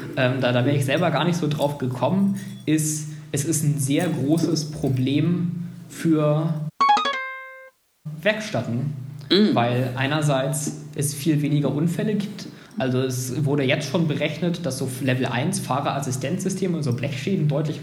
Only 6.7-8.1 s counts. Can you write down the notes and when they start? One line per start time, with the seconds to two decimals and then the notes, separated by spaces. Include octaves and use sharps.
6.81 C#6
6.89 G#5
6.97 D#6
7.05 C#5
7.13 C5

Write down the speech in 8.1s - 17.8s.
Werkstätten, mhm. weil einerseits es viel weniger Unfälle gibt. Also es wurde jetzt schon berechnet, dass so Level 1 Fahrerassistenzsysteme und so Blechschäden deutlich